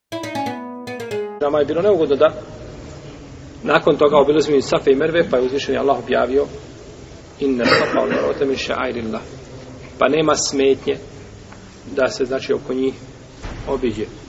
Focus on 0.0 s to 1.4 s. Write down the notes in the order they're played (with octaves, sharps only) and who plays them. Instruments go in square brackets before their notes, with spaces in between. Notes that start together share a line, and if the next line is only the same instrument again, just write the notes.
[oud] E4
D#4
C#4
B3
B3
A#3
G#3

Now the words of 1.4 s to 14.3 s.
nama je bilo neugodno da nakon toga obilaze mi Safe i Merve, pa je uzvišen Allah objavio inna safa al. Pa nema smetnje da se znači oko njih obiđe.